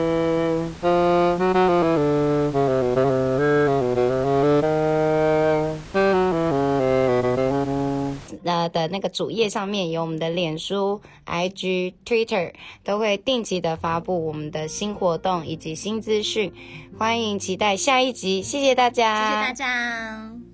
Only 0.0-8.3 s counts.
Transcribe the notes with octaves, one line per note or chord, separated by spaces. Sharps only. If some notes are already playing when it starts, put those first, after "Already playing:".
Already playing: E3
F3
F#3
F#3
F3
E3
D3
C#3
C3
B2
C3
C#3
C3
D3
C#3
B2
B2
C3
C#3
D3
D#3
G3
F#3
E3
C#3
C3
B2
B2
C3
C#3
C#3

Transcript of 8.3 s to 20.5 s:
呃的那个主页上面有我们的脸书、IG、Twitter，都会定期的发布我们的新活动以及新资讯，欢迎期待下一集。谢谢大家，谢谢大家。